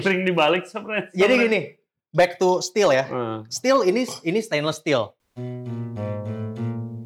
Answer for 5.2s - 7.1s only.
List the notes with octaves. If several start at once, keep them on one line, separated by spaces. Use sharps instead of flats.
B2
A#2
G#2
A2
A#2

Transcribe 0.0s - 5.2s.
piring dibalik sepret Jadi gini, back to steel ya. uh, Steel ini ini stainless steel.